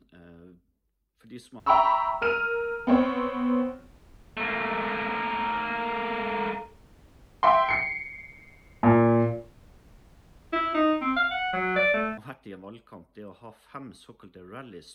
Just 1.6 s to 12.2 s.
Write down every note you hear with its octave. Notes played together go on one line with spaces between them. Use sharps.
E5 G5 A#5 B5 C#6 E6
A#4 F6 D#7
B3 C4 C#5
A3 A#3
E5 G5 C6
C7 C#7
A#2
E4
D#4
C4
F5
F#5
F#3
D5
A3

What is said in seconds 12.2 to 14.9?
har vært i en valgkamp, det å ha fem såkalte rallies,